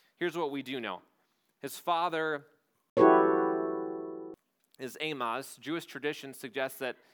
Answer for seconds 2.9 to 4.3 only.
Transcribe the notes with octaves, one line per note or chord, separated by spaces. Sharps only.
E4 F#4 G4 A4 B4 C#5